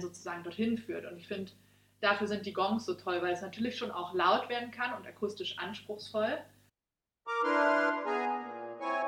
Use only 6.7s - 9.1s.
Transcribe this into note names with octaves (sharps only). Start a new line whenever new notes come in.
A#4 A#5 D6
D4 E4 B4 C6 F6
B3 G#4 G#5 A#5
A#2
C4 E4 C#5 G#5 C#6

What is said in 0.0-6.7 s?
sozusagen dorthin führt. Und ich finde, dafür sind die Gongs so toll, weil es natürlich schon auch laut werden kann und akustisch anspruchsvoll.